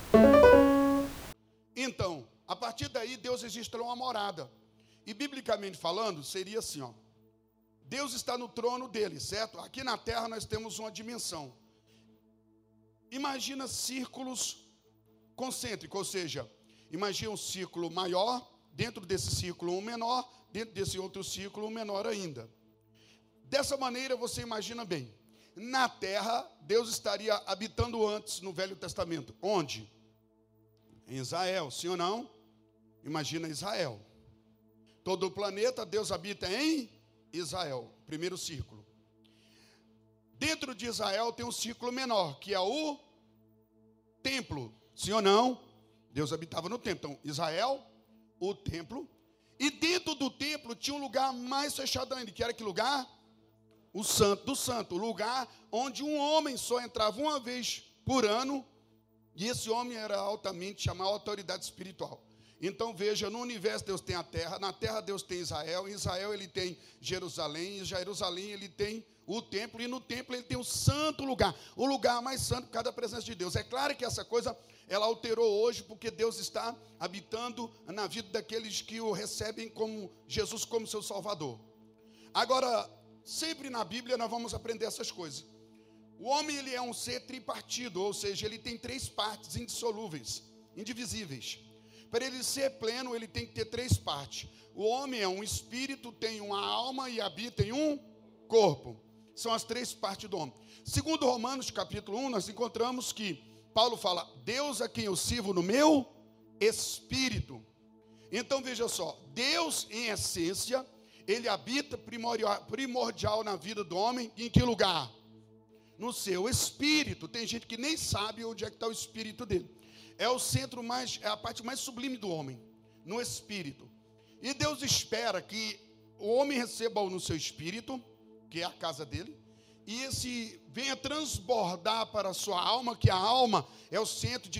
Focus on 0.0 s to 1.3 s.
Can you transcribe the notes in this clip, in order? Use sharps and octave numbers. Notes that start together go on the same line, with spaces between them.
A3
C#4
D5
B4
C#4